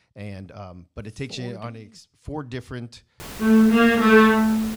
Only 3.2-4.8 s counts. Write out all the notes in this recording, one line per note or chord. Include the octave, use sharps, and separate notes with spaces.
A3
A#3
A3